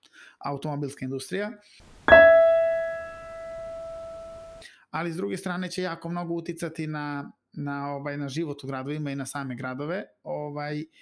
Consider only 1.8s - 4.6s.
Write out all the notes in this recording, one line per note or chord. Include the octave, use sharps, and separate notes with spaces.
E5 G#6